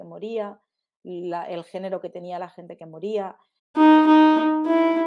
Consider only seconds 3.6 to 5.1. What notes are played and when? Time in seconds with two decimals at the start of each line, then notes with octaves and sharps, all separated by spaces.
3.77 D#4
4.07 D#4
4.66 E4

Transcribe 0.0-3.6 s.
moría, el género que tenía la gente que moría,